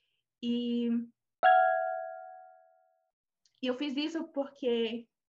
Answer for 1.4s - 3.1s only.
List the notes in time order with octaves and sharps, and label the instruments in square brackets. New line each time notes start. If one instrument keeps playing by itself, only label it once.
[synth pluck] E5 F#5 F6 G#6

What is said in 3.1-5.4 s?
e eu fiz isso porque